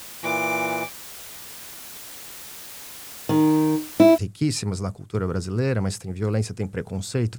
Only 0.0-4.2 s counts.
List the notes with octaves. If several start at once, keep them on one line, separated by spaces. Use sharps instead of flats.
A#2 E3 D6
D#3
E4